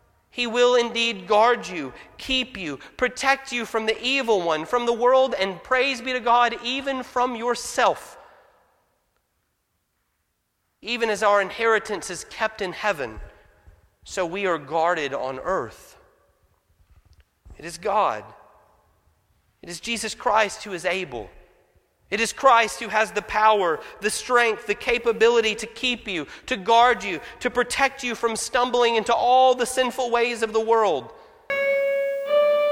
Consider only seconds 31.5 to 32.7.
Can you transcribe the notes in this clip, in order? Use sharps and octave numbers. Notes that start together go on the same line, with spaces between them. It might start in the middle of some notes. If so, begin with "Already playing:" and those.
Already playing: C#5
D5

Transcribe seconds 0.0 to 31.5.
He will indeed guard you, keep you, protect you from the evil one, from the world, and praise be to God, even from yourself. Even as our inheritance is kept in heaven, so we are guarded on earth. It is God, it is Jesus Christ who is able. It is Christ who has the power, the strength, the capability to keep you, to guard you, to protect you from stumbling into all the sinful ways of the world.